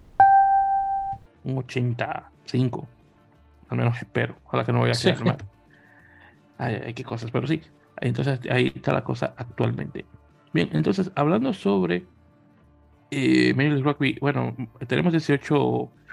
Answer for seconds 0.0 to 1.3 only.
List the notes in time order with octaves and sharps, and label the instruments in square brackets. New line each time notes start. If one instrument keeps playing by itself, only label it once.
[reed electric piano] G5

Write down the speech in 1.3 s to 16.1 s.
un 85. Al menos espero. Ojalá que no vaya a ser mal. Hay, qué cosas, pero sí. Entonces ahí está la cosa actualmente. Bien, entonces hablando sobre eh, Rugby, bueno, tenemos 18